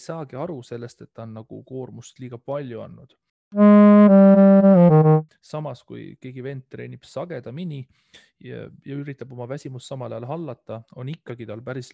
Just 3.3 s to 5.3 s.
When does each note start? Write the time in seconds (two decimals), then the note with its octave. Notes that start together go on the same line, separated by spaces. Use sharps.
3.55 G#3
4.08 G3
4.35 G3
4.62 G3
4.77 F3
4.90 D#3
5.03 D#3